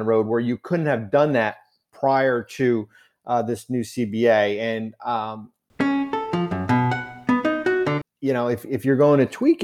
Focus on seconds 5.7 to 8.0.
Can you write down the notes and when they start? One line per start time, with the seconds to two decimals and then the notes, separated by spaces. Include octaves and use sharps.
5.81 C#4
6.13 A4
6.33 F3
6.51 F#2
6.69 B2
6.91 F#5
7.29 B3
7.45 D#4
7.66 F#4
7.86 D3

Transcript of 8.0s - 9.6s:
you know, if, if you're going to tweak